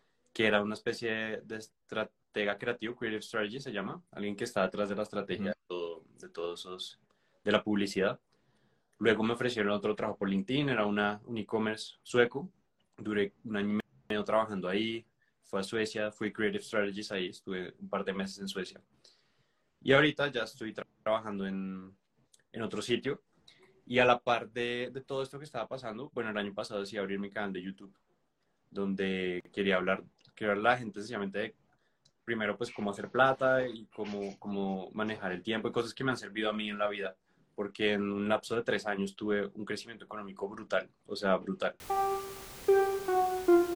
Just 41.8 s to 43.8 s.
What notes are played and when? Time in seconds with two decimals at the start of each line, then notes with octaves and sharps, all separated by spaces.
41.90 G4
42.68 G4
43.08 F#4
43.48 F4